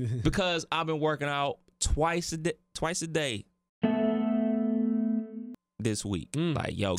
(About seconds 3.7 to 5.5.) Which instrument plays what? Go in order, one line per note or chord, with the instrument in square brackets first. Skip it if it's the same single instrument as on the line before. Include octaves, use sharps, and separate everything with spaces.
[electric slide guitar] A3 B3 A4 E5